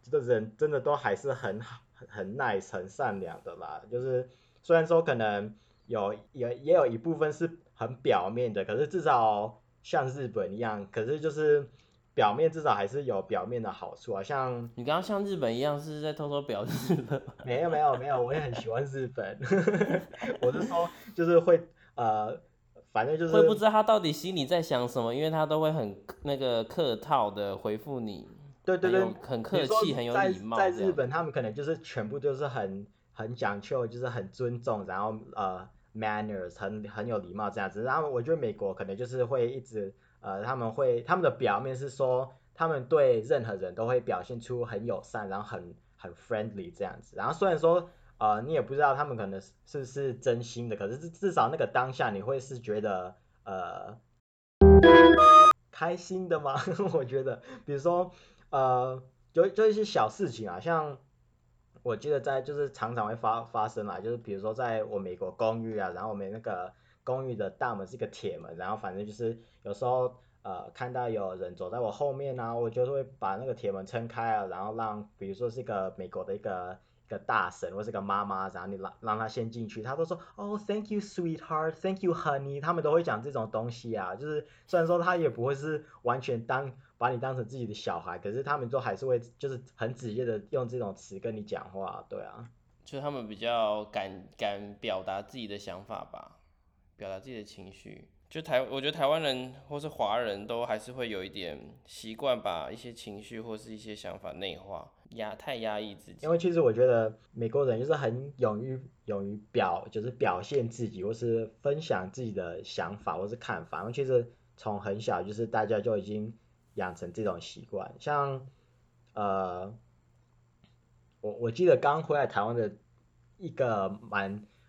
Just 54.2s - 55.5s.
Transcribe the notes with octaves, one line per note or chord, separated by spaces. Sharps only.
D#2 G3 G4
E4 F4 B4 G#6
D#5 D#6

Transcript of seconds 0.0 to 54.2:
的人真的都还是很好、很很 nice、很善良的啦，就是 虽然说可能。有也也有一部分是很表面的，可是至少像日本一样，可是就是表面至少还是有表面的好处啊。像你刚刚像日本一样是在偷偷表日本？没有没有没有，我也很喜欢日本。我是说，就是会呃，反正就是会不知道他到底心里在想什么，因为他都会很那个客套的回复你。对对对，很客气，很有礼貌。在日本，他们可能就是全部就是很很讲究，就是很尊重，然后呃。manners 很很有礼貌这样子，然后我觉得美国可能就是会一直呃他们会他们的表面是说他们对任何人都会表现出很友善，然后很很 friendly 这样子，然后虽然说呃你也不知道他们可能是不是真心的，可是至至少那个当下你会是觉得呃